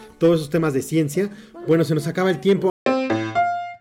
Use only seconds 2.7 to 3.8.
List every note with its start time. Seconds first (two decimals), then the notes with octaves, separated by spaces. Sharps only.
2.86 C4
3.10 A2
3.35 F5